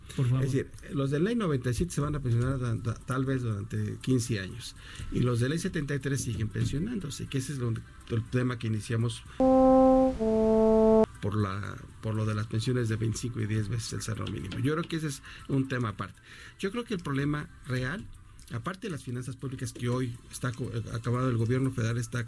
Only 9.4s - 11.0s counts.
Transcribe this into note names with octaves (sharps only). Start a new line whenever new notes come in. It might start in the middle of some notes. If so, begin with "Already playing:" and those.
Already playing: C4
A3